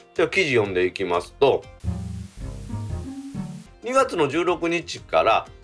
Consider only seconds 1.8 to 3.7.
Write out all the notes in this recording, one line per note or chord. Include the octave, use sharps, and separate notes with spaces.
E2 A2 F3 G3
G1 C2
G#2 A#3
E2 A#2 D#3 F3
C4 C#4
D3 E3 F#3 A3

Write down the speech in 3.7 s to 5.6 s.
2月の16日から